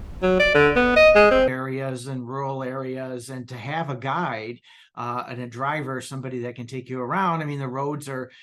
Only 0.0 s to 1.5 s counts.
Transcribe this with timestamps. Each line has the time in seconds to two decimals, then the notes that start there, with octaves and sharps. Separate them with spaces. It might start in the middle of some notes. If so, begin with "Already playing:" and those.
0.22 F#3
0.39 D5
0.55 D3
0.76 B3
0.97 D#5
1.15 G#3
1.31 C4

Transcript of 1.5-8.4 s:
areas and rural areas and to have a guide uh, and a driver somebody that can take you around i mean the roads are